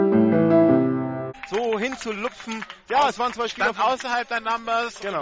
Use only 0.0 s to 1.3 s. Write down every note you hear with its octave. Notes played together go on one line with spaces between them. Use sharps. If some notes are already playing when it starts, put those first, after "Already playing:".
Already playing: G3 E4
A2
E3
E4
C3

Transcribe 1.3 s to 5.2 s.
so hinzulupfen. Ja, es waren zwei Spieler von, außerhalb der Numbers, Genau.